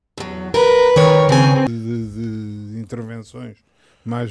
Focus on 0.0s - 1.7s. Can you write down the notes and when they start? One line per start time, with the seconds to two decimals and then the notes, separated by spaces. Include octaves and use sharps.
0.18 E2 F#3
0.54 A#4 B4
0.96 D#3 A#4 C#5
1.29 C#3 C4 G#5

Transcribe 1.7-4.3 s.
de, de, intervenções mais